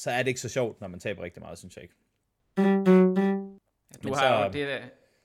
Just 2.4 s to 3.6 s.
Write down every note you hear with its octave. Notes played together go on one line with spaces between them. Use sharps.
G3
F#3
G3